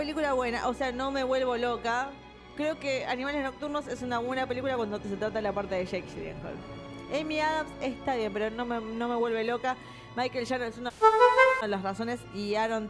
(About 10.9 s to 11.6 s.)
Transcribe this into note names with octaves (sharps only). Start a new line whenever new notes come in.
A4
B4
C5